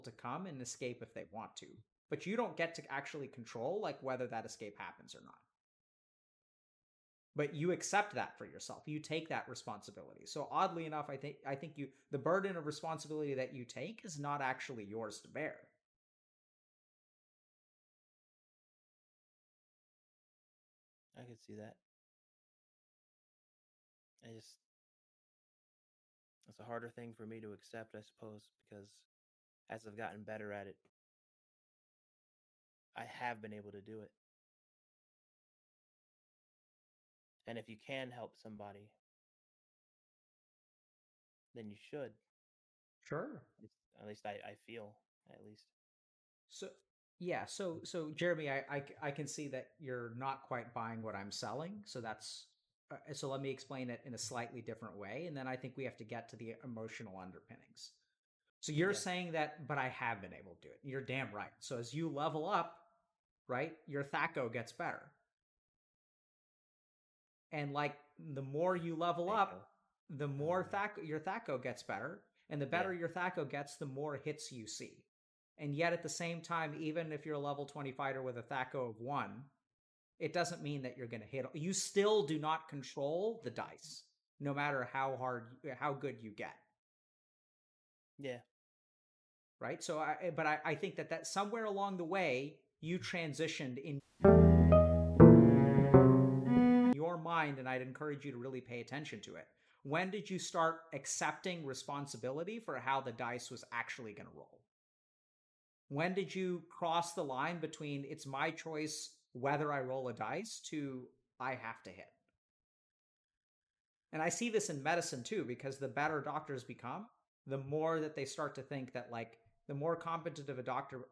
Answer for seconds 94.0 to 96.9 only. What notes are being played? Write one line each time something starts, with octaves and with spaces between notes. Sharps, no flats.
E2 G3 A3
D#5
A#2 C#3 E3 A3
C3 F#3
B3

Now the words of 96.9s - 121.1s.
your mind, and I'd encourage you to really pay attention to it. When did you start accepting responsibility for how the dice was actually going to roll? When did you cross the line between it's my choice whether I roll a dice to I have to hit? And I see this in medicine too, because the better doctors become, the more that they start to think that, like, the more competent of a doctor